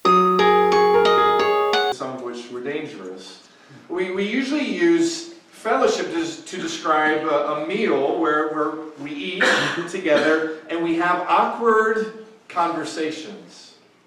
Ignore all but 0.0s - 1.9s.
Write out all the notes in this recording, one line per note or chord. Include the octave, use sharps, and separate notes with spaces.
F#3 D#6
G#4 A#4
G#4 C#6
A#4
D#5
G#4
G#4 C#5
F#5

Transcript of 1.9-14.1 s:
some of which were dangerous. We, we usually use fellowship to, to describe a, a meal where, where we eat together and we have awkward conversations.